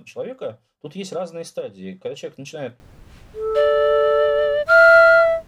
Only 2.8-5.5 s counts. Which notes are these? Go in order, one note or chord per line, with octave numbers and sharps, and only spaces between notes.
A4
D5
E5 F6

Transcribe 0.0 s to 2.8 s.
человека, тут есть разные стадии. Когда человек начинает